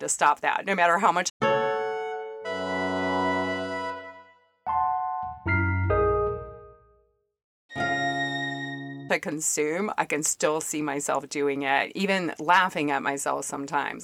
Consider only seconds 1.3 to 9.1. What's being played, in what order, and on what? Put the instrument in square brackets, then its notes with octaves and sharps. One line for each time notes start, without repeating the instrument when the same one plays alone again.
[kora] A4 C#5 [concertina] F#5
[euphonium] F#2 [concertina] B4 E5 B5
[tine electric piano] F#5 A5 C6
F#2 E4 A#5 F6 B6 C7
A#1 G#4 A#4 D#5 D#6 G6
[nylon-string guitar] C#3 F4 F5 [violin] A#6